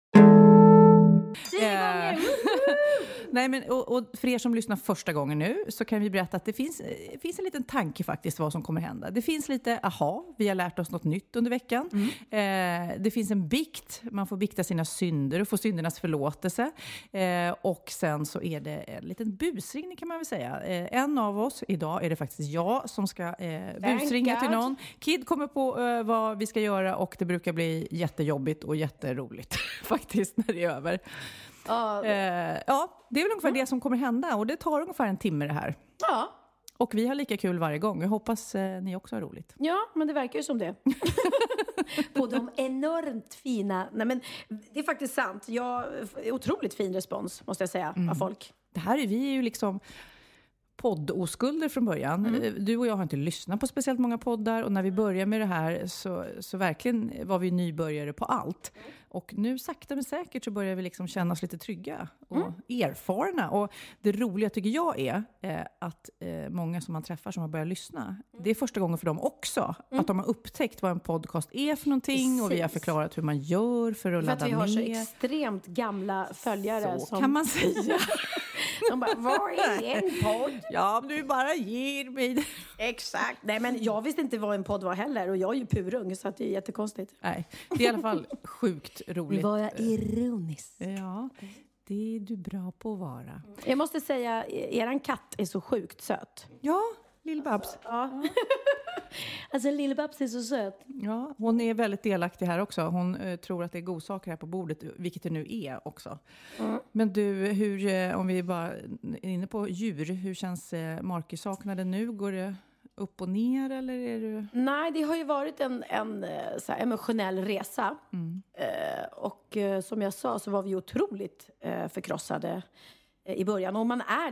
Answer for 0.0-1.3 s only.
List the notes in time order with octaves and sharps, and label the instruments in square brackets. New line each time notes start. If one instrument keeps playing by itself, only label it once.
[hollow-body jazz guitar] E2 G#3 [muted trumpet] A4